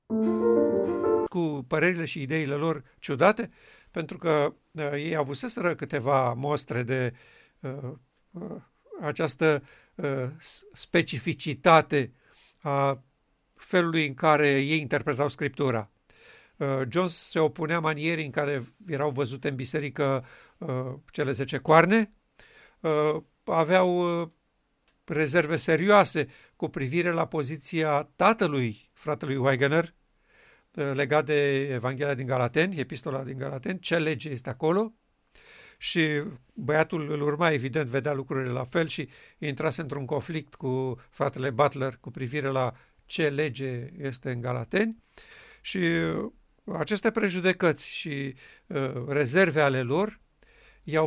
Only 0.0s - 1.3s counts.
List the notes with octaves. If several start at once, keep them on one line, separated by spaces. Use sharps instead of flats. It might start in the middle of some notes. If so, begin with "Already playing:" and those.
A3
F4
A#4
D4
G3
F4
A4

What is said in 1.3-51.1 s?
cu părerile și ideile lor ciudate, pentru că uh, ei avuseseră câteva mostre de uh, uh, această uh, specificitate a felului în care ei interpretau Scriptura. Uh, Jones se opunea manierii în care erau văzute în biserică uh, cele zece coarne, uh, aveau uh, rezerve serioase cu privire la poziția tatălui fratelui Wegener, uh, legat de Evanghelia din Galateni, epistola din Galateni, ce lege este acolo, și băiatul îl urma, evident, vedea lucrurile la fel și intrase într-un conflict cu fratele Butler cu privire la ce lege este în Galateni. Și aceste prejudecăți și uh, rezerve ale lor i-au